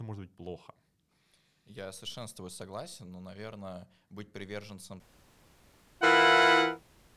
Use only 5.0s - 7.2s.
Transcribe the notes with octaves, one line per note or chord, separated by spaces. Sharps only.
E3 E4 F4 A#4 F#5 B5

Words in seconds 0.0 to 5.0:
может быть плохо. Я совершенно с тобой согласен, но, наверное, быть приверженцем